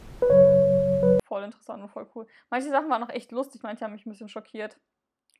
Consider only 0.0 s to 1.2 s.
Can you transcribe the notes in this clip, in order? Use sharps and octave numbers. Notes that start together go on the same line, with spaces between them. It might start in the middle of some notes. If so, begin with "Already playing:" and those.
B4
F#2 C#3 F#3 C#5
F#3 B4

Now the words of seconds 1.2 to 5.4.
voll interessant und voll cool. Manche Sachen waren noch echt lustig, manche haben mich ein bisschen schockiert.